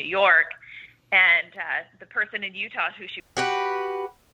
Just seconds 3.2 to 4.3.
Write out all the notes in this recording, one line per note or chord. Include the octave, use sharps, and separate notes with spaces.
F#4 G4 B4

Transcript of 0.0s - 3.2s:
New York. And uh, the person in Utah who she